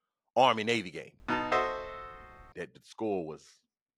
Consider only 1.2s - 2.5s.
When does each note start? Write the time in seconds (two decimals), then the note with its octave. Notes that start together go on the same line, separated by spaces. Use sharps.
1.28 B2 D#4 A5
1.52 F#4 A4 C5 D#5 E5